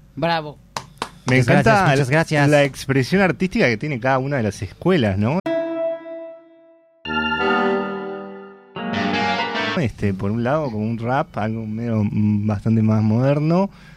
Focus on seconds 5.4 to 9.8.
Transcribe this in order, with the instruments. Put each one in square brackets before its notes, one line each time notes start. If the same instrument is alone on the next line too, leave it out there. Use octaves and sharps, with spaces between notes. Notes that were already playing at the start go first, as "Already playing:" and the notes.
[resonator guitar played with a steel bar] E4
[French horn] D#2 [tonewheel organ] A5 F6
[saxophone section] D#2 B3 [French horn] G3
[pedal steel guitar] F#3 G#3 A#3
[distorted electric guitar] G2
[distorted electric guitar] A#3 [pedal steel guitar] C#5 F#5 G#5
[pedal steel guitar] B4 A#5 B5
[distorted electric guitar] A3 E4 [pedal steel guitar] D4 A5 G6